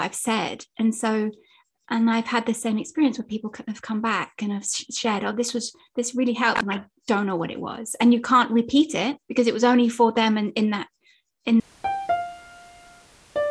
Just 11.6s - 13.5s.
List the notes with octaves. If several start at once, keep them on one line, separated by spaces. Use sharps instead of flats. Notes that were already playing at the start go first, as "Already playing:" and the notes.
G5
F5
D5